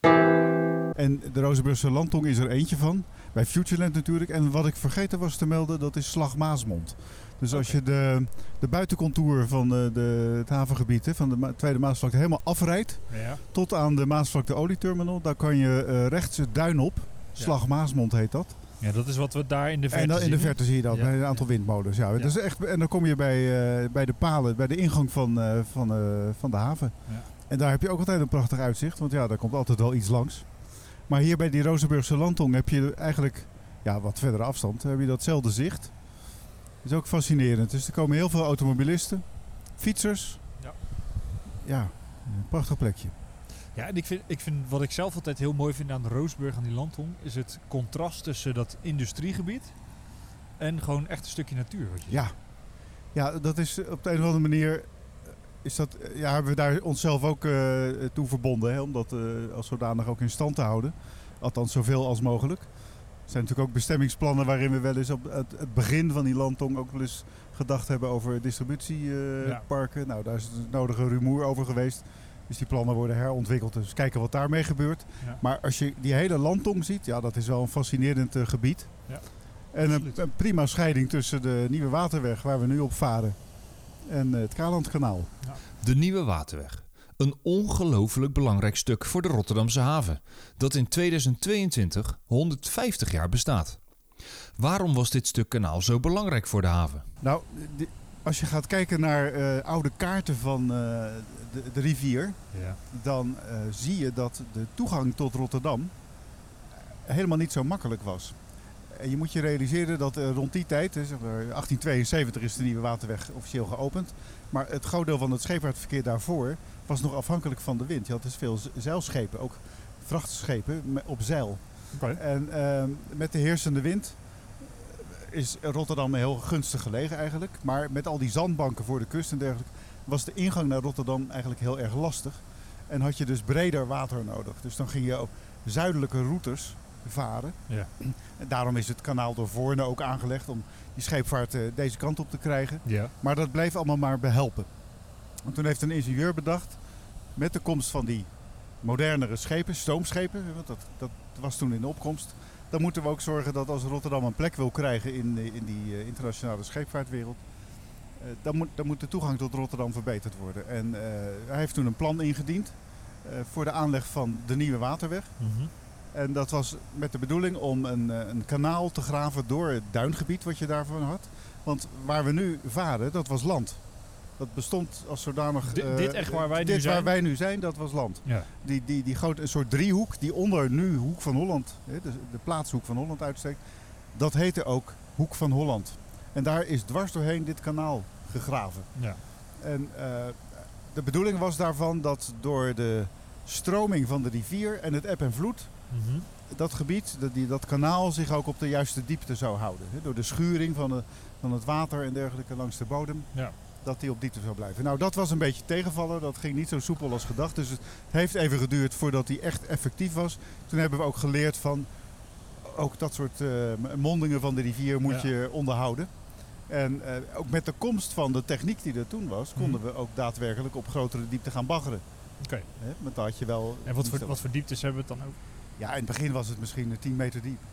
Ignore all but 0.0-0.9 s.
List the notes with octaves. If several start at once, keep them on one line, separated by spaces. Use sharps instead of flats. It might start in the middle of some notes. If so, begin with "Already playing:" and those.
E3 C4 G4